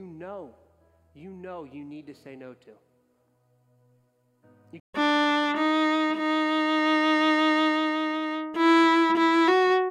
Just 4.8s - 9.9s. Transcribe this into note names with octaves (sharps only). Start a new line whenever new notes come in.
D4
D#4
D#4
E4
E4
F#4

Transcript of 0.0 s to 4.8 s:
know, you know you need to say no to. You